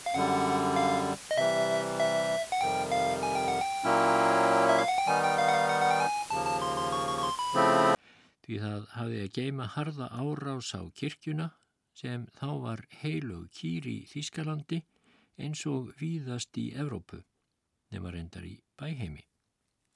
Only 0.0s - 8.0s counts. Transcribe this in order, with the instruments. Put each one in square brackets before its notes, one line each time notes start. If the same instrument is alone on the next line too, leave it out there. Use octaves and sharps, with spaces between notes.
[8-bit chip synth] F5
[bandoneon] F#2 D3 G3 [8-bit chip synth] F#5
[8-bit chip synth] F5
D#5
[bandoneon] C3 E3 G3 [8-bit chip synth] E5
[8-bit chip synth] E5
F#5
[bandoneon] F2 C3 D#3 G3 [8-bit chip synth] G5
[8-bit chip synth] F5
G#5
G5
F#5
G5
[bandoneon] A#2 F#3 A#3 C#4 E4
[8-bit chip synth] E5
F5
F#5
G5
[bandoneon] D#3 G3 B3 D#4 [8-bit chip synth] G#5
[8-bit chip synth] G5
F5
F#5
F5
F#5
F#5
G5
G#5
[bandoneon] D#2 C#3 F3 A#3 [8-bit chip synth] A5
[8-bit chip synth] A5
C6
C6
C#6
C#6
C#6
C6
B5
[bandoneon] C#3 F3 A3 C4 E4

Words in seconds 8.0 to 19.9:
Því það hafði að geima harða árás á kirkjuna sem þá var heilug kýri í Þýskalandi eins og víðast í Evrópu nema reyndar í bæheimi.